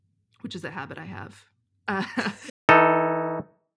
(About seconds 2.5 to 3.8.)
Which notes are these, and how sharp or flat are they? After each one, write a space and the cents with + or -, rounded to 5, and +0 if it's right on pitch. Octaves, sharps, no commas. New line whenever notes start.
E3 -25 D#4 +0 A4 +5